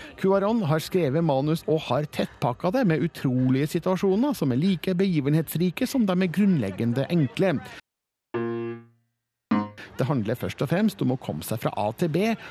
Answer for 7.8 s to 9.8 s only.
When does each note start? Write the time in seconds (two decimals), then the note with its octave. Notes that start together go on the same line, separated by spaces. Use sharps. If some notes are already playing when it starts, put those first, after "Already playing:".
8.34 A#2
9.51 G#2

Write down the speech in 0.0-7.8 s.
Cuaron har skrevet manus og har tettpakka det med utrolige situasjoner som er like begivenhetsrike som de er grunnleggende enkle.